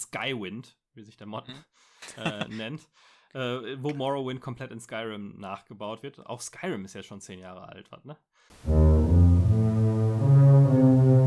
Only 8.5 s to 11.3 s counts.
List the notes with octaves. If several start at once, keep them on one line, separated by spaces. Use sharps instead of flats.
D#2
F2
A2
C#3
C3
C3